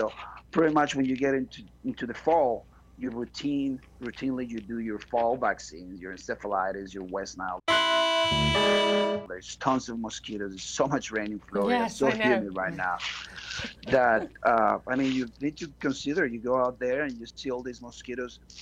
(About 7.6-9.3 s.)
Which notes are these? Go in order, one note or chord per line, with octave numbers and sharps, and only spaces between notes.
E4 E5 C6 F#6
D2
G#3 G#4 D5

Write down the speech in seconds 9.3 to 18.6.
There's tons of mosquitoes. There's so much rain in Florida. Yes, it's so humid right now that uh, I mean you need to consider. You go out there and you see all these mosquitoes.